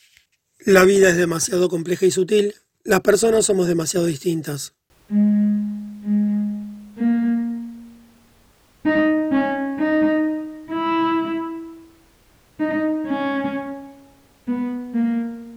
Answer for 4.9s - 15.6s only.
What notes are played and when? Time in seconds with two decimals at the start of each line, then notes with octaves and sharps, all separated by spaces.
5.10 G#3
6.04 G#3
6.98 A#3
8.85 D#4
9.32 C#4
9.79 D#4
10.72 E4
12.60 D#4
13.07 C#4
14.48 B3
14.94 A#3